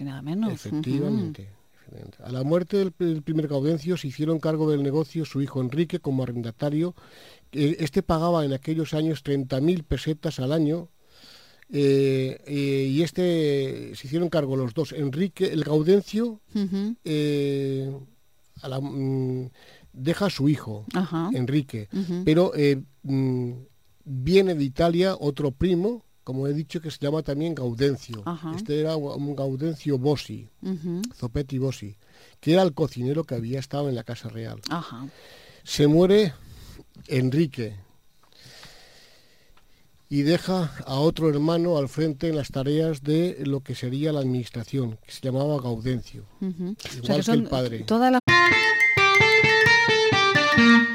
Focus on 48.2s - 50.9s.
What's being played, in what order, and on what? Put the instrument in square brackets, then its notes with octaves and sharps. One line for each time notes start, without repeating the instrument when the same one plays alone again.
[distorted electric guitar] F4 [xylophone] A#6
[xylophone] C7
[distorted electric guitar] A4
[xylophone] A#6
C7
[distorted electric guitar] G4 [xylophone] D7
[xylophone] C7
[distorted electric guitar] A4
[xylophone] C7
[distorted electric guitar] A4
[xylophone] A#6
A6
[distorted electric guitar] A#4 [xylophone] A#6
[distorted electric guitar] A4
G4
[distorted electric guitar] D4 [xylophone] A6
[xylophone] A#6
[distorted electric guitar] A#3
[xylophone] A#6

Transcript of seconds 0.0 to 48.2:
nada menos. Efectivamente. A la muerte del, primer Gaudencio se hicieron cargo del negocio su hijo Enrique como arrendatario. Este pagaba en aquellos años 30.000 pesetas al año eh, eh, y este se hicieron cargo los dos. Enrique, el Gaudencio, eh, a la, mm, deja a su hijo, Enrique, pero eh, mm, viene de Italia otro primo, como he dicho, que se llama también Gaudencio. Este era un Gaudencio Bossi, Zopetti Bossi, que era el cocinero que había estado en la Casa Real. Se muere Enrique, y deja a otro hermano al frente en las tareas de lo que sería la administración, que se llamaba Gaudencio, igual que, el padre. Toda la